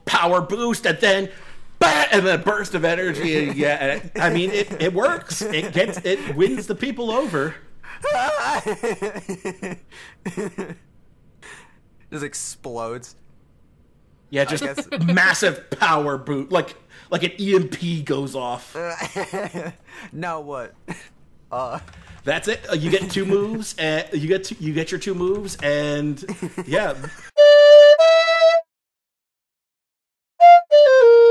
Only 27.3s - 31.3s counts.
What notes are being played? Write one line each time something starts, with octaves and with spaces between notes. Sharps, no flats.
D5
E5
F5
D5
C5
A#4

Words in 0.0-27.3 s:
power boost, and then. bah, And then a burst of energy, and yeah. I mean, it, it works. It gets, it wins the people over. just explodes. Yeah, just guess- massive power boot, like like an EMP goes off. now what? Uh, That's it. Uh, You get two moves, and you get two, you get your two moves, and yeah.